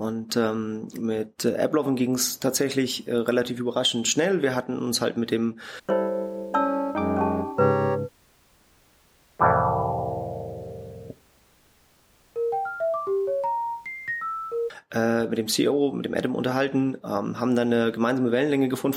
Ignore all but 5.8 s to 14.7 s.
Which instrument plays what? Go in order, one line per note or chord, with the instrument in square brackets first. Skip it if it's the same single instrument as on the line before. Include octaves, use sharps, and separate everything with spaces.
[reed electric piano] G3 E4 A4 [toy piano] C5 C#5
[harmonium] C#4 [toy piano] D5 A5 E6
[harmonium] F#2 G#3 [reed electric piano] D#4 G5 D6
[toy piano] C#4 G4 A5
[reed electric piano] G#2 C#3 [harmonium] G4 C#5 A#5 [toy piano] B4
[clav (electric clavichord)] C2 F2 A2 E3 G3
[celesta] A#4
G5
F6
E5
D6
G4
C#5
A#5
C7
A#6
E6
A#4